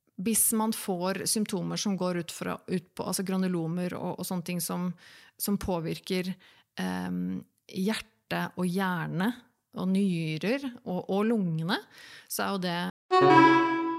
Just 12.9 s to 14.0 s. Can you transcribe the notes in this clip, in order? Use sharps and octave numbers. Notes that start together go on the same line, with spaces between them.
F#4
C#3
E4